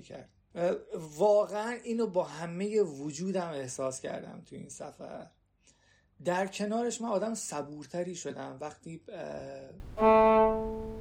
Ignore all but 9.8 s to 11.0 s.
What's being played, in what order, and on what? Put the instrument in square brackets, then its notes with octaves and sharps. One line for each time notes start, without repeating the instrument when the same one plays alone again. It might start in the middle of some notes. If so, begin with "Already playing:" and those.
[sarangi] A3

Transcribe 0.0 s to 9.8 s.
کرد. واقعا اینو با همه وجودم احساس کردم تو این سفر. در کنارش من آدم صبورتری شدم. وقتی